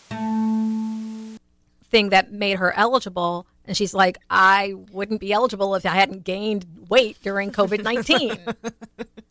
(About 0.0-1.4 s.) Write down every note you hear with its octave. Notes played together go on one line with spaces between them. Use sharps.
A3